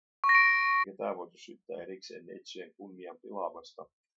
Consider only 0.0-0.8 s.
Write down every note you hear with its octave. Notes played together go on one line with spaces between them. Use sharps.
C#6
A#6
D7